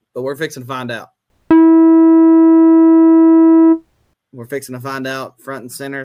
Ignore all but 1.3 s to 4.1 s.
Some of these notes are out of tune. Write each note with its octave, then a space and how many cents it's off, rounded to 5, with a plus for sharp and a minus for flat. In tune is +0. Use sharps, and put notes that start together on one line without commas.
E4 -20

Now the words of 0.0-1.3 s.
but we're fixing to find out